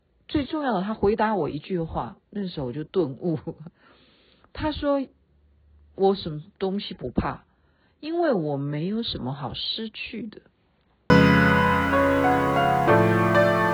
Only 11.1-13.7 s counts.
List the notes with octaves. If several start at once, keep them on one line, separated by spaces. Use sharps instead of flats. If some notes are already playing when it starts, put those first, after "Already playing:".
Already playing: F2 C#3 G#3 B4
C#5
F#5
F5
A2 F3 A3 D5
D5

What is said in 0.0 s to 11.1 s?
最重要的，他回答我一句话，那时候我就顿悟。他说：“我什么东西不怕，因为我没有什么好失去的，